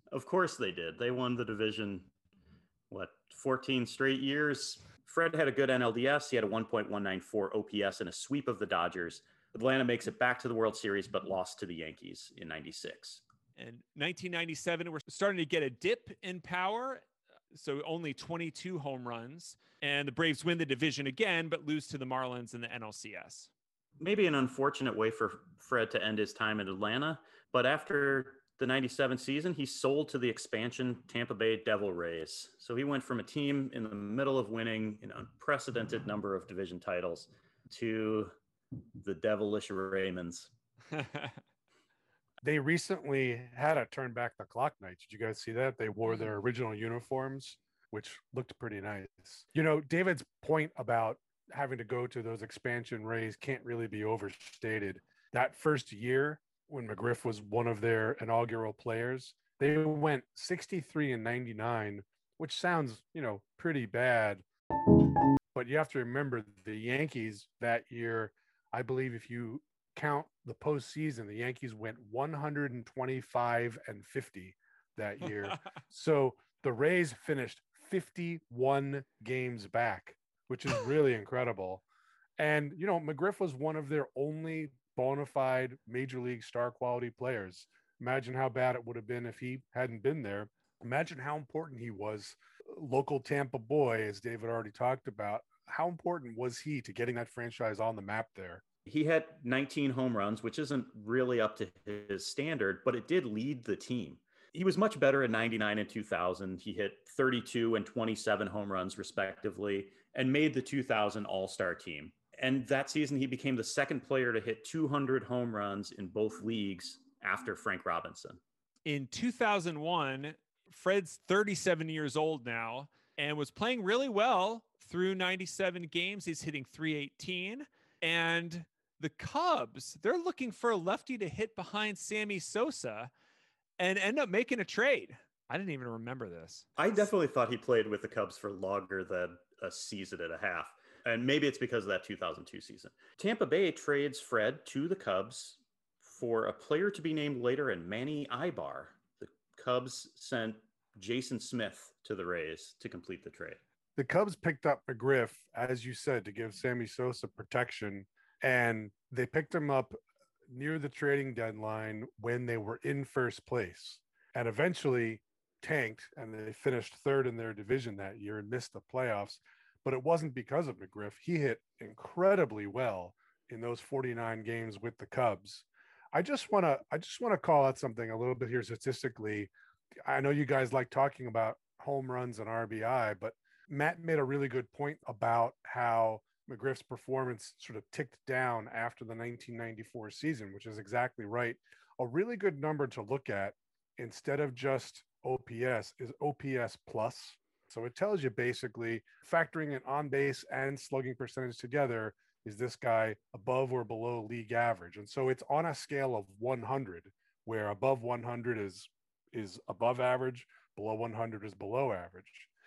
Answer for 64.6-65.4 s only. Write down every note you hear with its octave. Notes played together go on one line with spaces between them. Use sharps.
A5
E2 C#3 E3 G#3
G#5
C#3 A5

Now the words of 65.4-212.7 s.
But you have to remember the Yankees that year, I believe if you count the postseason, the Yankees went 125 and 50 that year. so the Rays finished 51 games back, which is really incredible. And, you know, McGriff was one of their only bona fide major league star quality players. Imagine how bad it would have been if he hadn't been there. Imagine how important he was. Local Tampa boy, as David already talked about. How important was he to getting that franchise on the map there? He had 19 home runs, which isn't really up to his standard, but it did lead the team. He was much better in 99 and 2000. He hit 32 and 27 home runs, respectively, and made the 2000 All Star team. And that season, he became the second player to hit 200 home runs in both leagues after Frank Robinson. In 2001, Fred's 37 years old now and was playing really well through 97 games. He's hitting 318. And the Cubs, they're looking for a lefty to hit behind Sammy Sosa and end up making a trade. I didn't even remember this. I definitely thought he played with the Cubs for longer than a season and a half. And maybe it's because of that 2002 season. Tampa Bay trades Fred to the Cubs for a player to be named later in Manny Aybar. The Cubs sent Jason Smith to the Rays to complete the trade. The Cubs picked up McGriff, as you said, to give Sammy Sosa protection. And they picked him up near the trading deadline when they were in first place and eventually tanked and they finished third in their division that year and missed the playoffs. But it wasn't because of McGriff. He hit incredibly well in those 49 games with the Cubs. I just want to I just want to call out something a little bit here statistically. I know you guys like talking about home runs and RBI, but Matt made a really good point about how McGriff's performance sort of ticked down after the 1994 season, which is exactly right. A really good number to look at instead of just OPS is OPS plus. So it tells you basically factoring in on base and slugging percentage together, is this guy above or below league average? And so it's on a scale of 100, where above 100 is is above average, below 100 is below average.